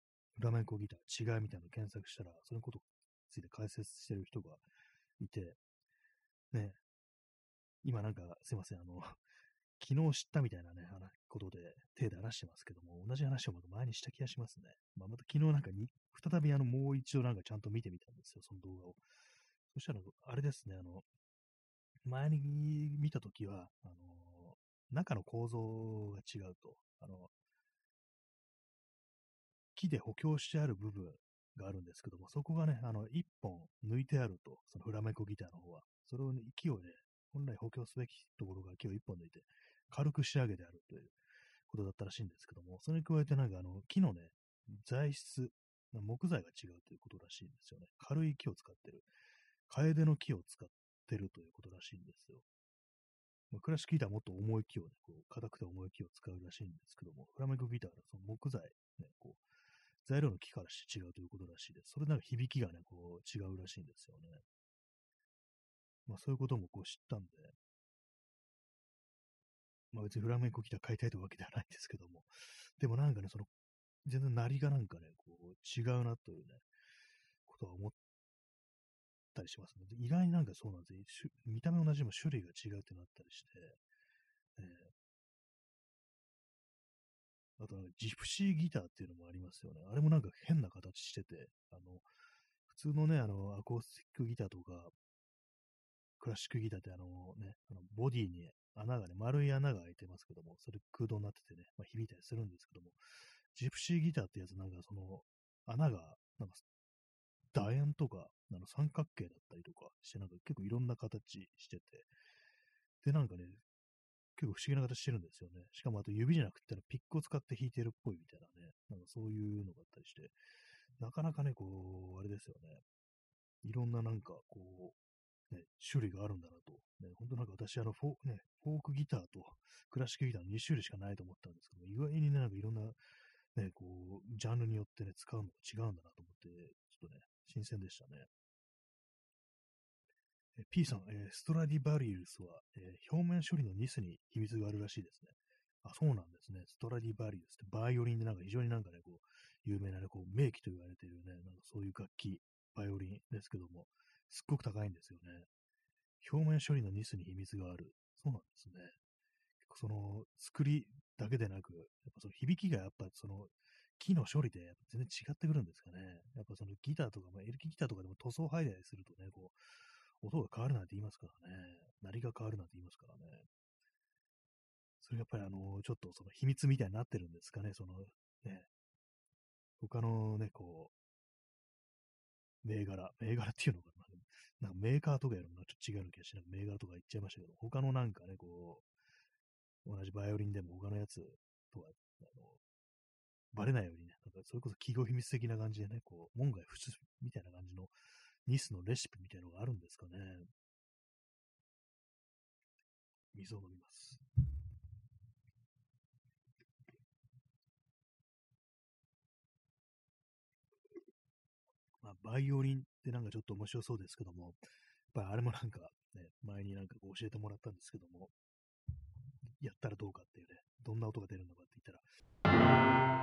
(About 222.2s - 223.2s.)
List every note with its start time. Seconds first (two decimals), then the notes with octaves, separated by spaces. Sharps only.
222.45 F2
222.53 A#2
222.60 C3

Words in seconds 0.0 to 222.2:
フラメンコギター、違いみたいなの検索したら、そのことについて解説してる人がいて、ね、今なんか、すいません、あの、昨日知ったみたいなね、ことで手で話してますけども、同じ話を前にした気がしますね。まあ、また昨日なんかに、再びあの、もう一度なんかちゃんと見てみたんですよ、その動画を。そしたら、あれですね、あの、前に見たときは、あの、中の構造が違うと、あの、木で補強してある部分があるんですけども、そこがね、あの、一本抜いてあると、そのフラメコギターの方は。それをね、木をね、本来補強すべきところが木を一本抜いて、軽く仕上げてあるということだったらしいんですけども、それに加えてなんかあの、木のね、材質、木材が違うということらしいんですよね。軽い木を使ってる。カエデの木を使ってるということらしいんですよ。まあ、クラシックギターはもっと重い木をね、こう、硬くて重い木を使うらしいんですけども、フラメンコギターはその木材、ね、こう、材料の木からして違うということらしいです。それなら響きがね、こう、違うらしいんですよね。まあそういうこともこう知ったんで、まあ別にフラメンコギター買いたいというわけではないんですけども、でもなんかね、その、全然鳴りがなんかね、こう、違うなというね、ことは思ったりしますね。意外になんかそうなんですよ。見た目同じでも種類が違うってなったりして、えー、あとなんかジプシーギターっていうのもありますよね。あれもなんか変な形してて、あの、普通のね、あの、アコースティックギターとか、クラシックギターってあのね、あのボディに穴がね、丸い穴が開いてますけども、それ空洞になっててね、まあ、響いたりするんですけども、ジプシーギターってやつなんかその穴が、なんか楕円とか、あの三角形だったりとかして、なんか結構いろんな形してて、で、なんかね、結構不思議な形してるんですよね。しかもあと指じゃなくてピックを使って弾いてるっぽいみたいなね、なんかそういうのがあったりして、なかなかね、こう、あれですよね。いろんななんかこう、ね、種類があるんだなと。ね、本当なんか私、あのフォ、ね、フォークギターと クラシックギターの2種類しかないと思ったんですけど意外にね、なんかいろんな、ね、こう、ジャンルによってね、使うのが違うんだなと思って、ちょっとね、新鮮でしたね。え P さん、え、ストラディバリウスは、え、表面処理のニスに秘密があるらしいですね。あ、そうなんですね。ストラディバリウスってバイオリンでなんか非常になんかね、こう、有名なね、こう、名機と言われているね、なんかそういう楽器、バイオリンですけども、すっごく高いんですよね。表面処理のニスに秘密がある。そうなんですね。その作りだけでなく、やっぱその響きがやっぱその木の処理で全然違ってくるんですかね。やっぱそのギターとか、まあ、エレキギターとかでも塗装剥いだりするとね、こう、音が変わるなんて言いますからね。鳴りが変わるなんて言いますからね。それやっぱりあの、ちょっとその秘密みたいになってるんですかね。そのね、他のね、こう、銘柄、銘柄っていうのかな。んかメーカーとかやるのはちょっと違う気がしない。銘柄とか言っちゃいましたけど、他のなんかね、こう、同じバイオリンでも他のやつとは、あの、バレないようにね、なんかそれこそ企業秘密的な感じでね、こう、門外不出みたいな感じのニスのレシピみたいなのがあるんですかね。水を飲みます。まあ、バイオリンってなんかちょっと面白そうですけども、やっぱりあれもなんかね、前になんかこう教えてもらったんですけども、やったらどうかっていうね、どんな音が出るのかって言ったら、